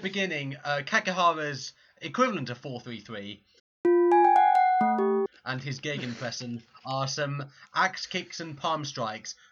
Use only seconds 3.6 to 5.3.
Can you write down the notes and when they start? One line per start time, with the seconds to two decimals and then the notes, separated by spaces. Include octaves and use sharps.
3.85 F4
4.12 G#5
4.25 G5
4.36 F#5
4.55 F#5
4.81 A3
4.99 G4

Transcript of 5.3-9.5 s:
and his Gegenpressen are some axe kicks and palm strikes.